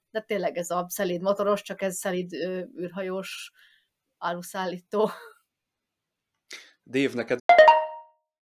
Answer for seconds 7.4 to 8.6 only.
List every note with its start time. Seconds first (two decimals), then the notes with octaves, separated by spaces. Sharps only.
7.49 F5
7.58 D#5
7.68 A#5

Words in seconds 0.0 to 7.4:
De tényleg ez a szelíd motoros, csak ez szelíd űrhajós áruszállító. Dave, neked